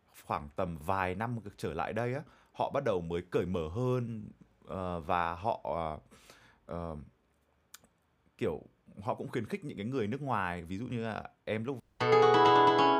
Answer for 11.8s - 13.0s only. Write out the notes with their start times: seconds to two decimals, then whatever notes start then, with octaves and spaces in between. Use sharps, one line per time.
12.00 B2 A4
12.12 G#4
12.22 F#4
12.34 E4
12.45 B2 E4
12.55 D4
12.67 E4
12.78 C#4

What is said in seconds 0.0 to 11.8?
khoảng tầm vài năm trở lại đây á họ bắt đầu mới cởi mở hơn uh, và họ uh, uh, kiểu họ cũng khuyến khích những cái người nước ngoài ví dụ như là em lúc